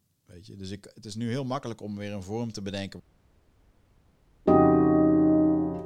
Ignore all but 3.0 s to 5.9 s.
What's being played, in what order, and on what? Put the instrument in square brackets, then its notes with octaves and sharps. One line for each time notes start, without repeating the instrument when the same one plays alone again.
[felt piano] F2 C#3 [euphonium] D#4 [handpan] F#4 G4 D#5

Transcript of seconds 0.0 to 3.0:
Weet je, dus ik, het is nu heel makkelijk om weer een vorm te bedenken